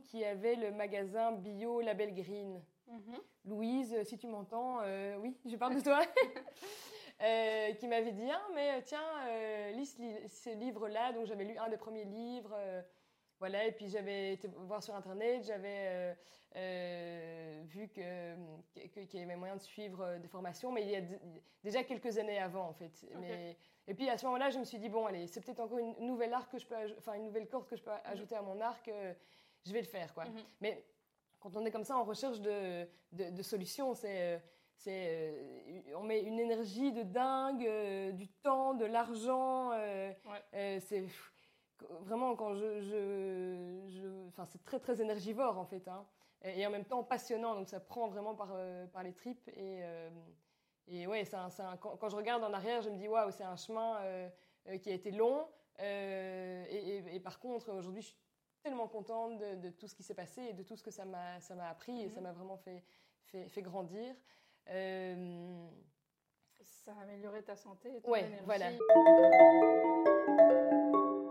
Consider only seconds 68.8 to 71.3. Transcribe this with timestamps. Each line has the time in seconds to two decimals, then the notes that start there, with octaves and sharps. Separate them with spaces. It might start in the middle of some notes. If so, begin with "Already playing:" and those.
Already playing: A4
68.89 E5
68.95 E4
69.06 E5
69.18 C5
69.23 E5
69.32 F#5
69.39 E4 E5
69.62 A4
69.84 E4
70.06 G4 D5
70.28 D4
70.38 E5
70.50 C5
70.72 D4
70.94 G4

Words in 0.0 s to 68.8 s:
qui avait le magasin bio Label Green. Mhm. Louise, si tu m'entends, oui, je parle de toi. qui m'avait dit, ah, mais tiens, lis ce livre-là. Donc j'avais lu un des premiers livres. Voilà, et puis j'avais été voir sur Internet, j'avais euh, euh, vu qu'il y avait moyen de suivre euh, des formations, mais il y a déjà quelques années avant, en fait. Mais, et puis à ce moment-là, je me suis dit, bon, allez, c'est peut-être encore une nouvelle arc que je peux, enfin, une nouvelle corde que je peux mhm. ajouter à mon arc, je vais le faire, quoi. Mhm. Mais quand on est comme ça en recherche de, de, solutions, c'est... c'est on met une énergie de dingue, du temps, de l'argent. c'est vraiment quand je, je, enfin c'est très très énergivore en fait hein. et, en même temps passionnant donc ça prend vraiment par, euh, par les tripes et euh, et ouais c'est quand, je regarde en arrière je me dis waouh c'est un chemin euh, qui a été long et, par contre aujourd'hui je suis tellement contente de, tout ce qui s'est passé et de tout ce que ça m'a ça m'a appris et ça mm-hmm. m'a vraiment fait fait, fait grandir ça a amélioré ta santé, ton énergie, voilà.